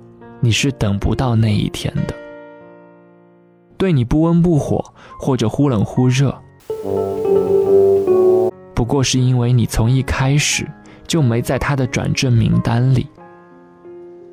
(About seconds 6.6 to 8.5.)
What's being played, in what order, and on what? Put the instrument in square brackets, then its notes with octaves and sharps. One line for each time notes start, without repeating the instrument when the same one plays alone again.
[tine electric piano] A4
[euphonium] G2
[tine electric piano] A4
[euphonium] F#2 [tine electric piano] G4
[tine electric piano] A4
G4
[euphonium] G2 [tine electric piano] G4
[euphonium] A2 [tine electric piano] F#4